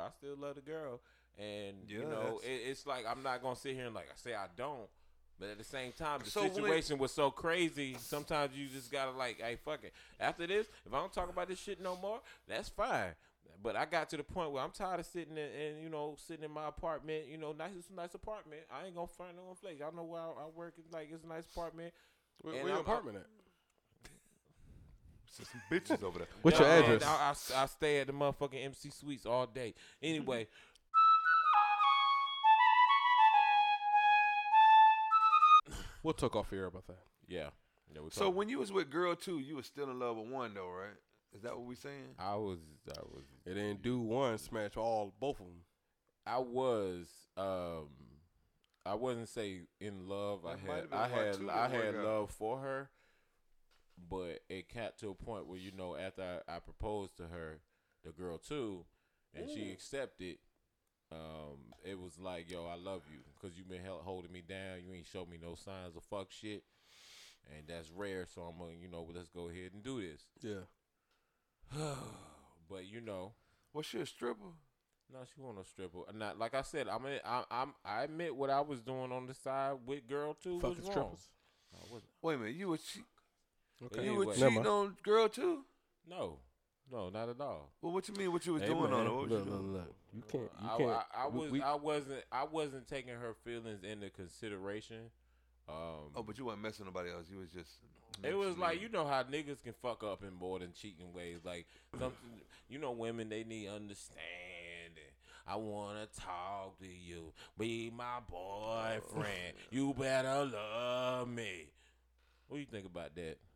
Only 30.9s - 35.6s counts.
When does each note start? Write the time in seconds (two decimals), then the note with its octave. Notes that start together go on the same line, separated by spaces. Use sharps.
30.94 E6
31.25 F#6
31.34 E6
31.45 D#6
31.54 G#5
31.79 D#6
31.84 C#6
32.44 A5
32.59 B5
32.67 A5
32.74 B5
32.89 C#6
33.03 B5
33.18 A5
33.33 G#5
33.92 G#5
34.52 A5
35.11 E6
35.21 E6
35.31 D#6
35.41 D#6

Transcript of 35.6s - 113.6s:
We'll talk off air about that. yeah. yeah we're So when you was with girl two, you was still in love with one though, right? Is that what we saying? I was, I was, It didn't do one smash all both of them. I was um I wouldn't say in love. I That might have had I had I had love for her, but it got to a point where you know after I, I proposed to her, the girl too, and she accepted. Um, it was like, yo, I love you because you've been held, holding me down. You ain't showed me no signs of fuck shit, and that's rare. So I'm gonna, you know, let's go ahead and do this. Yeah. But you know, Was she a stripper? No, she want a stripper. Not like I said. I mean, I, I'm. I admit what I was doing on the side with girl too Fucking was wrong. strippers. Wasn't. Wait a minute, you were che- Okay. you were Anyway. Never cheating mind. on girl too? No, no, not at all. Well, what you mean? What you was Hey, doing man, on her? What was you Look, look, doing? look. You can't. You I, can't. I, I we- was. we- I wasn't. I wasn't taking her feelings into consideration. Um, Oh, but you weren't messing nobody else. You was just. It was like you know how niggas can fuck up in more than cheating ways. Like something, you know, women they need understanding. I wanna talk to you, be my boyfriend. You better love me. What do you think about that,